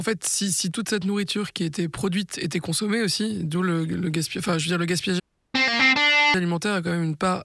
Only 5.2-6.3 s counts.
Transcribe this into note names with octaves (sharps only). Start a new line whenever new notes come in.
C4
A#3
C4
D4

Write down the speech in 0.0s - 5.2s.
fait, si, si, toute cette nourriture qui était produite était consommée aussi, d'où le, le gaspillage, enfin, je veux dire, le gaspillage